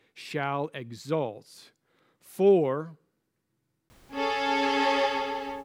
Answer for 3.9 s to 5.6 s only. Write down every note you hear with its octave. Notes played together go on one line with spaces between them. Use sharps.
C#4 G#4 A4 C#5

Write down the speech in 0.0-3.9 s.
shall exult, for